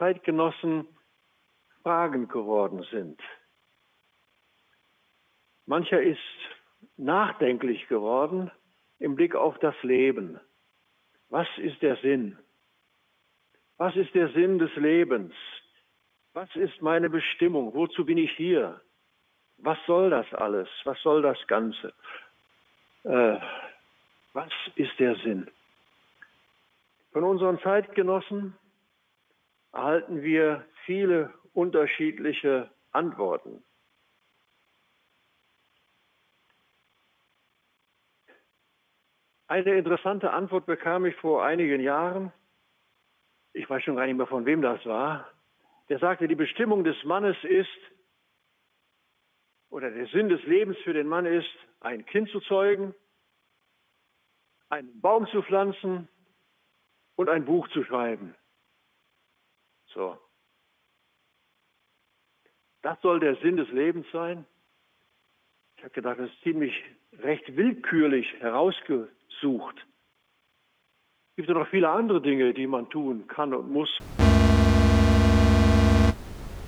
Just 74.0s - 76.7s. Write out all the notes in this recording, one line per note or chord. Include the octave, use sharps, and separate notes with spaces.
C#2 F#2 A3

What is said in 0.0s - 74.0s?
Zeitgenossen fragend geworden sind. Mancher ist nachdenklich geworden im Blick auf das Leben. Was ist der Sinn? Was ist der Sinn des Lebens? Was ist meine Bestimmung? Wozu bin ich hier? Was soll das alles? Was soll das Ganze? Äh, was ist der Sinn? Von unseren Zeitgenossen erhalten wir viele unterschiedliche Antworten. Eine interessante Antwort bekam ich vor einigen Jahren. Ich weiß schon gar nicht mehr, von wem das war. Der sagte, die Bestimmung des Mannes ist, oder der Sinn des Lebens für den Mann ist, ein Kind zu zeugen, einen Baum zu pflanzen und ein Buch zu schreiben. So. Das soll der Sinn des Lebens sein. Ich habe gedacht, das ist ziemlich recht willkürlich herausgesucht sucht. Es gibt ja noch viele andere Dinge, die man tun kann und muss